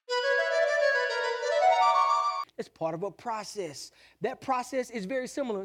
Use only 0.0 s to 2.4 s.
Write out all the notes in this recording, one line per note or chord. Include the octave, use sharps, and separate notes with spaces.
B4
C#5
E5
D5
E5
D5
C#5
B4
A#4
B4
D5
E5
F#5
A#5
D6
C#6
D6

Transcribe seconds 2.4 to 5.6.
It's part of a process. That process is very similar.